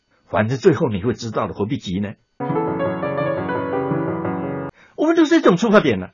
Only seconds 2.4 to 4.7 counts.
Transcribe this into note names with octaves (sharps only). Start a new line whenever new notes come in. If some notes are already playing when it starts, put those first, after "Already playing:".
Already playing: C#3 B3
E3
A4
F#2
C#5
F#2
C#3 D5
E3 D5
C#5
F#2
B4
F#2
C#3 G4
E3
F#2
F#2
C#3